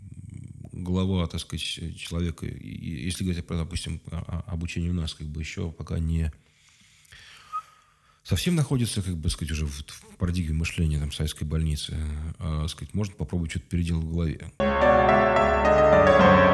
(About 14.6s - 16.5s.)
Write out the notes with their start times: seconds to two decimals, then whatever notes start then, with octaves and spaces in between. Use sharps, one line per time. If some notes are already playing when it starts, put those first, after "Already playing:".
Already playing: C#2 C#5
14.80 B2 D5
15.09 C#2 E5
15.36 C#2 E5
15.64 D3 D#5
15.78 D#5
15.93 F#2 D5
16.07 C#5
16.19 F#2 C5